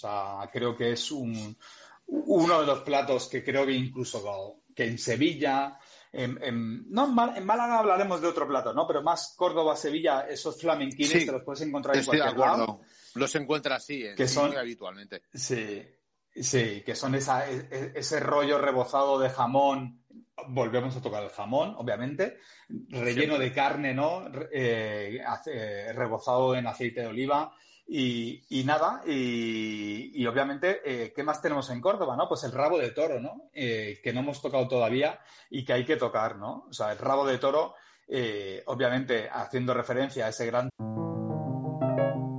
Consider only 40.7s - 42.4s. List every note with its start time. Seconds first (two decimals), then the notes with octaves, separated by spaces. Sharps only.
40.79 A2
40.97 E3
41.13 A2
41.30 D#3
41.46 C3
41.64 D#3
41.81 C3 E5
41.89 D#5
41.97 D#3 C#5 E5
42.15 C3